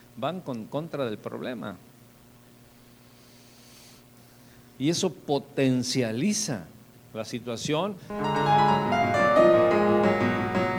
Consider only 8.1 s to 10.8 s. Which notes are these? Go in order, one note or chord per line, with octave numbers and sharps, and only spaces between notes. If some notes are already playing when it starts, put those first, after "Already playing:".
Already playing: G#3
D3
A#5
D3 A#5
G#5
G#3
B5
F#3 A#5
B2
F5
B2
D5
F#3
F3 D#5
A#2
G#3
A#2
F#3
B2
B2
F#3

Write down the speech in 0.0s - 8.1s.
van con contra del problema. Y eso potencializa la situación